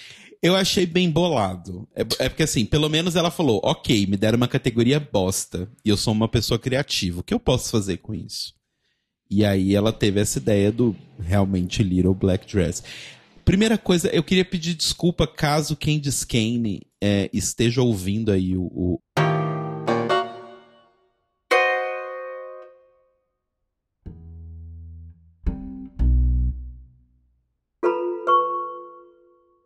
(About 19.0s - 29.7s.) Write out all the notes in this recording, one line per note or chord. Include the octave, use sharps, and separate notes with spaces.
A2 D#3 F4 G4 B4 C#5
A#2 C#4 D5 G5
F#4 D5 F5 A#5
F#4 C5 D#5
E2
G3 C4
B1 F#3
F4 A4 B4 A#5 B5
B4 C#6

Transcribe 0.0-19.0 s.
Eu achei bem bolado. É, é porque assim, pelo menos ela falou, ok, me deram uma categoria bosta. E eu sou uma pessoa criativa. O que eu posso fazer com isso? E aí ela teve essa ideia do realmente Little Black Dress. Primeira coisa, eu queria pedir desculpa caso Candice Kane é, esteja ouvindo aí o, o,